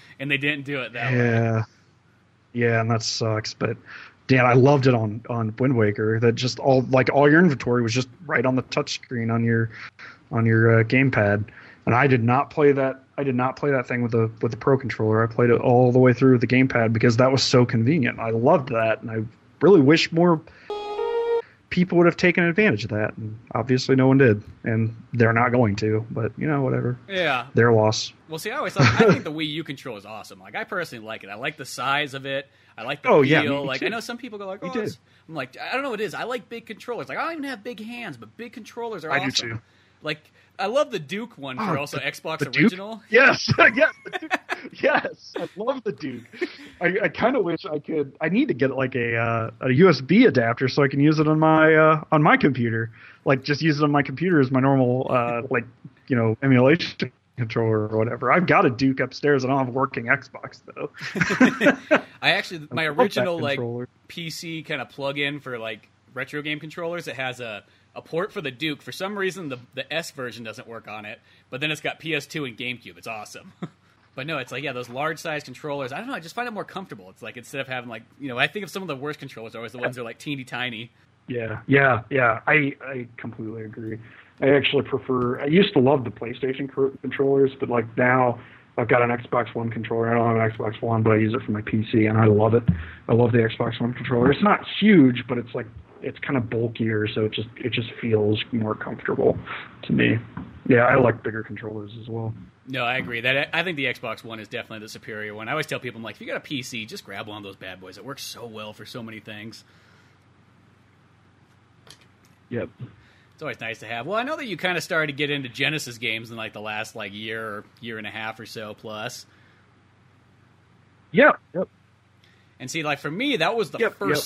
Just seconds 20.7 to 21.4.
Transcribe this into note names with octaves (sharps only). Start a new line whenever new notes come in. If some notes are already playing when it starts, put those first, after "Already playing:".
Already playing: G#4
A#4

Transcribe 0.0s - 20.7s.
and they didn't do it that way. Yeah, yeah, and that sucks. But Dan, I loved it on on Wind Waker. That just all like all your inventory was just right on the touchscreen on your on your uh, gamepad. And I did not play that. I did not play that thing with the with the Pro controller. I played it all the way through with the gamepad because that was so convenient. I loved that, and I really wish more